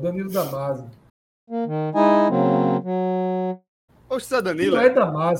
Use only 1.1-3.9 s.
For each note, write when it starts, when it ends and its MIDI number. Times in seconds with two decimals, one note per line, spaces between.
1.50 1.64 58
1.66 1.89 51
1.95 2.28 56
1.95 2.28 63
1.95 2.28 64
1.95 2.28 75
1.95 2.28 80
2.29 2.77 49
2.29 2.77 54
2.29 2.77 58
2.29 2.77 60
2.84 3.51 54